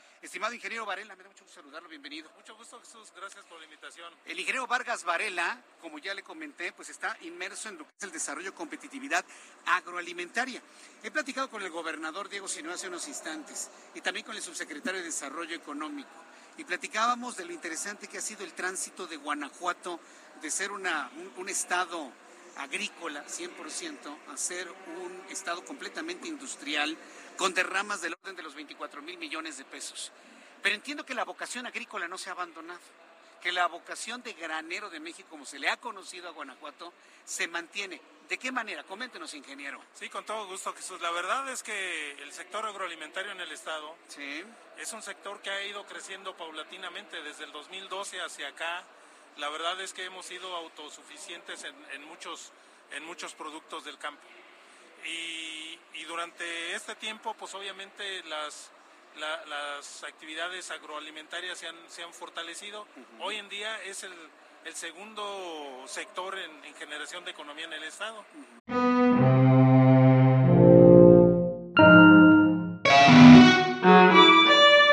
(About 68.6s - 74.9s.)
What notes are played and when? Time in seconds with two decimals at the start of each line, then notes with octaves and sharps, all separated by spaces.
68.71 B3
69.16 C3
70.45 A#1 F3
71.77 G#2 F3 D#4 F6
72.86 C#5 F5
73.08 D#3 B3
73.35 F#4
73.84 F#3 G#4
74.12 E4 D6
74.47 D5